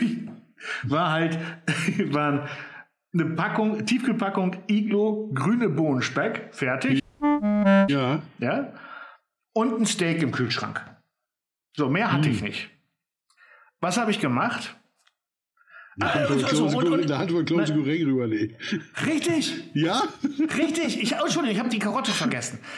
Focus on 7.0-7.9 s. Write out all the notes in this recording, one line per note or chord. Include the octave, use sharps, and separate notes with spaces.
D4
G#3
G3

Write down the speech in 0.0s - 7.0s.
war halt, waren eine Packung, Tiefkühlpackung Iglo grüne Bohnenspeck, fertig.